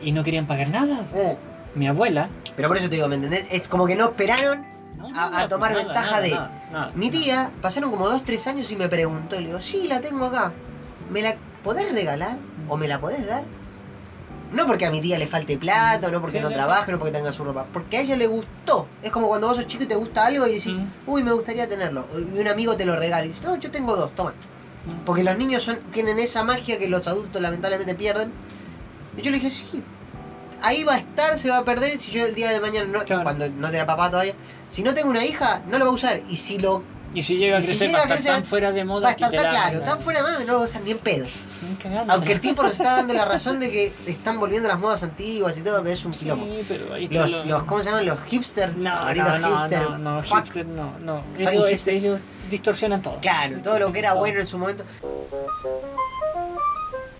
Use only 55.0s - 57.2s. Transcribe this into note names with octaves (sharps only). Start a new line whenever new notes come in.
C#2
C#3
D#6
C3
C#4
C6
D#5
F4
D6
D#6
C5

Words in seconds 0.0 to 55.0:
y, y no querían pagar nada. Mm. Mi abuela. Pero por eso te digo, ¿me entendés? Es como que no esperaron. A- tomar nada, ventaja nada, de- nada, Mi tía, pasaron como dos, tres años y me preguntó, le digo, sí, la tengo acá. ¿Me la podés regalar? ¿O me la podés dar? No porque a mi tía le falte plata, no porque no trabaje, no porque tenga su ropa. Porque a ella le gustó. Es como cuando vos sos chico y te gusta algo y decís, Mm. uy, me gustaría tenerlo. Y un amigo te lo regala y dices, no, yo tengo dos, toma. Mm. Porque los niños son, tienen esa magia que los adultos lamentablemente pierden. Y yo le dije, sí, ahí va a estar, se va a perder. Si yo el día de mañana, no, Claro. cuando no tenga papá todavía, si no tengo una hija, no lo va a usar. Y si lo Y si llega a Y si crecer, llega va a estar crecer, tan fuera de moda va a estar tan claro, tan fuera de mano que no lo va a usar ni en pedo. Cagando. Aunque el tipo nos está dando la razón de que están volviendo las modas antiguas y todo, que es un quilombo. Sí, pero ahí está Los, lo- los, ¿cómo se llaman? Los hipster. No, no, no, hipster. no, no, fuck. hipster, no, no. Ellos, hipster. ellos distorsionan todo. Claro, todo lo que era bueno en su momento.